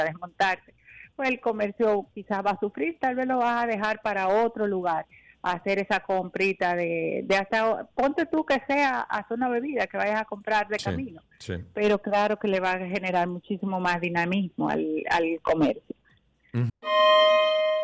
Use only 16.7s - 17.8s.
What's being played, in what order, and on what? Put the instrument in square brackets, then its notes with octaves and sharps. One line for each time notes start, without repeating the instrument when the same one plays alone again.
[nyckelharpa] D#5 C6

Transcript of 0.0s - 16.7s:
desmontarse, pues el comercio quizás va a sufrir, tal vez lo vas a dejar para otro lugar, a hacer esa comprita de, de hasta, ponte tú que sea, hacer una bebida que vayas a comprar de camino Sí. pero claro que le va a generar muchísimo más dinamismo al, al comercio.